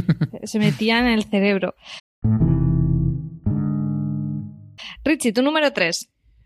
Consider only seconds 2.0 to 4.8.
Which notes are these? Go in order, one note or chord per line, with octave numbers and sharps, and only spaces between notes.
A2
E1 C3 D#3 E3
G#2 D3